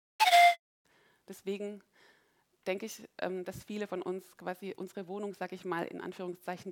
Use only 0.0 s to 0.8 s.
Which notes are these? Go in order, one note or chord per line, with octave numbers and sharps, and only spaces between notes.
A5
F#5
F5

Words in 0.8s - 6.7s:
deswegen denke ich, ähm, dass viele von uns quasi unsere Wohnung, sage ich mal, in Anführungszeichen